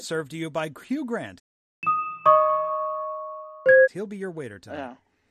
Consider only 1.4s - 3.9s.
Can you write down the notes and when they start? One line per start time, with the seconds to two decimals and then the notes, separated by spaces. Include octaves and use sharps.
1.83 D#6 E7
2.26 D#5 C#6 D#6
3.66 C5 G#6